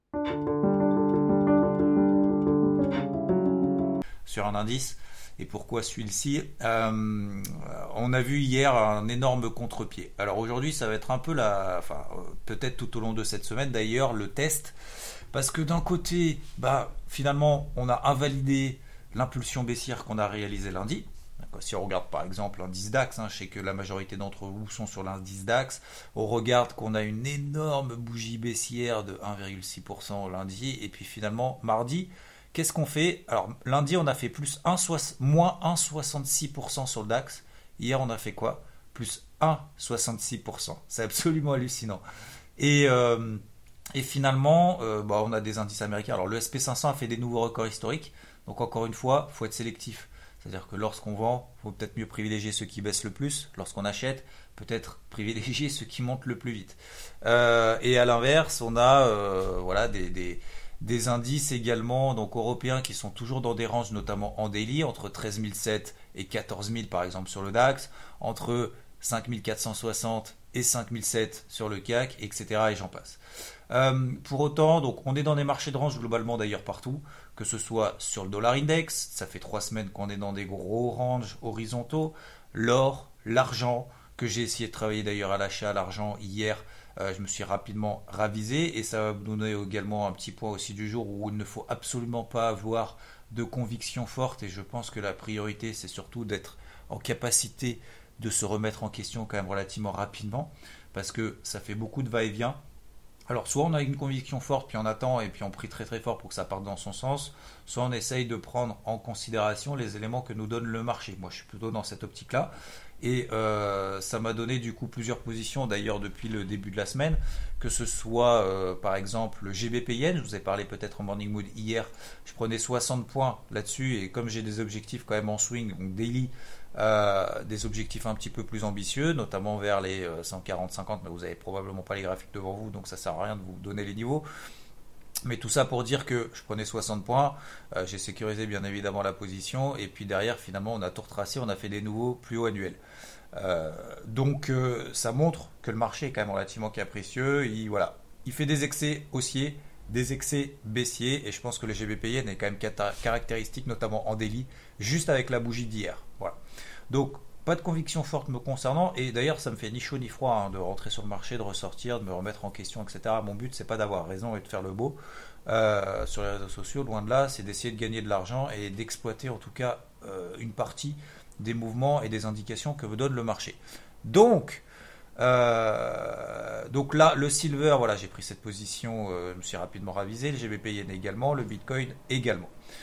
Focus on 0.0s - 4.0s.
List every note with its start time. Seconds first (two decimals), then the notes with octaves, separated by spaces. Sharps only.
0.14 D4
0.30 D3
0.47 D3
0.63 G3
0.80 D4
0.97 D3
1.14 D3
1.29 G3
1.47 D4
1.63 D3
1.80 D3
1.96 G3
2.13 D4
2.30 D3
2.47 D3
2.63 G3
2.79 C#4
2.96 C#3
3.13 E4
3.29 F#3
3.46 C#4
3.62 C#3
3.79 E4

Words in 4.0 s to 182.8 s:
sur un indice et pourquoi celui-ci euh, On a vu hier un énorme contre-pied. Alors aujourd'hui, ça va être un peu la, enfin euh, peut-être tout au long de cette semaine d'ailleurs le test, parce que d'un côté, bah finalement, on a invalidé l'impulsion baissière qu'on a réalisée lundi. Si on regarde par exemple l'indice DAX, hein, je sais que la majorité d'entre vous sont sur l'indice DAX, on regarde qu'on a une énorme bougie baissière de 1,6% lundi, et puis finalement mardi, Qu'est-ce qu'on fait? Alors lundi on a fait plus 1, moins 1,66% sur le DAX. Hier on a fait quoi? Plus 1,66%. C'est absolument hallucinant. Et, euh, finalement, euh, bah, on a des indices américains. Alors le SP500 a fait des nouveaux records historiques. Donc encore une fois, il faut être sélectif. C'est-à-dire que lorsqu'on vend, il faut peut-être mieux privilégier ceux qui baissent le plus. Lorsqu'on achète, peut-être privilégier ceux qui montent le plus vite. Euh, et à l'inverse, on a voilà des des indices également donc européens qui sont toujours dans des ranges notamment en daily entre 13 007 et 14 000 par exemple sur le DAX, entre 5 460 et 5007 sur le CAC, etc. et j'en passe. Euh, pour autant, donc on est dans des marchés de range globalement d'ailleurs partout, que ce soit sur le dollar index, ça fait trois semaines qu'on est dans des gros ranges horizontaux, l'or, l'argent, que j'ai essayé de travailler d'ailleurs à l'achat, l'argent hier, euh, je me suis rapidement ravisé et ça va vous donner également un petit point aussi du jour où il ne faut absolument pas avoir de conviction forte et je pense que la priorité c'est surtout d'être en capacité de se remettre en question quand même relativement rapidement parce que ça fait beaucoup de va-et-vient. Alors soit on a une conviction forte puis on attend et puis on prie très très fort pour que ça parte dans son sens, soit on essaye de prendre en considération les éléments que nous donne le marché. Moi je suis plutôt dans cette optique là et euh, ça m'a donné du coup plusieurs positions d'ailleurs depuis le début de la semaine, que ce soit euh, par exemple le GBPN, je vous ai parlé peut-être en morning mood hier, je prenais 60 points là-dessus. Et comme j'ai des objectifs quand même en swing, donc daily, euh, des objectifs un petit peu plus ambitieux, notamment vers les 140-50, mais vous avez probablement pas les graphiques devant vous, donc ça sert à rien de vous donner les niveaux. Mais tout ça pour dire que je prenais 60 points, euh, j'ai sécurisé bien évidemment la position, et puis derrière finalement on a tout retracé, on a fait des nouveaux plus hauts annuels. Euh, donc euh, ça montre que le marché est quand même relativement capricieux, il, voilà, il fait des excès haussiers, des excès baissiers, et je pense que le GBPN est quand même caractéristique, notamment en délit, juste avec la bougie d'hier. Voilà. Donc pas de conviction forte me concernant, et d'ailleurs ça me fait ni chaud ni froid hein, de rentrer sur le marché, de ressortir, de me remettre en question, etc. Mon but c'est pas d'avoir raison et de faire le beau euh, sur les réseaux sociaux, loin de là, c'est d'essayer de gagner de l'argent et d'exploiter en tout cas euh, une partie des mouvements et des indications que me donne le marché. Donc, euh, donc là, le silver, voilà, j'ai pris cette position, je me suis rapidement ravisé, le GBP également, le Bitcoin également.